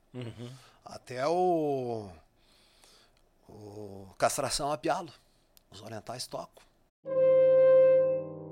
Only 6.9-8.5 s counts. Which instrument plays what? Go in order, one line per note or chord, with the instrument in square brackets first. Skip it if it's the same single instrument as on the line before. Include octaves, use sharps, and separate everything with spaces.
[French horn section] G2 D#3 G3 C5